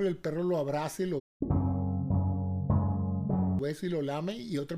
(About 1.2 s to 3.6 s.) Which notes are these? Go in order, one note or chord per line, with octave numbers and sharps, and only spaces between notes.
C#4
F#2 C#3 C4
F#2 C#3
F#2 C#3 G#3
F#2 C#3 F#3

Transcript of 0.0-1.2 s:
y el perro lo abraza y lo